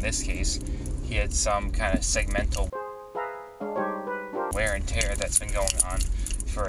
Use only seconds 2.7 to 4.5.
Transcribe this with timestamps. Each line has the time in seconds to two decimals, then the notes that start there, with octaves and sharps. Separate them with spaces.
2.73 G#4 C5
3.15 G#4 B4 E5 F5 A#5
3.60 G#3 D4 C#5 F5
3.76 G3 D#4 G4 C5 C#5
4.07 B4
4.33 D4 F4 G4 A#4 C5